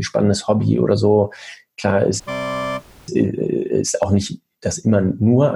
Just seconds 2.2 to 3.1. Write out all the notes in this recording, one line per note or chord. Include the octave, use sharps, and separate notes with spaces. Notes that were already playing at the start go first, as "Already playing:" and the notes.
C3 G3 D5 C6 D6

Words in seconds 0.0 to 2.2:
spannendes Hobby oder so. Klar, es